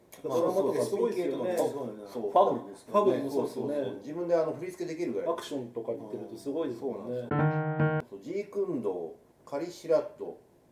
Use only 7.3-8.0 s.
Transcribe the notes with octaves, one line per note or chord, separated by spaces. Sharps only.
D3
D#3
D#3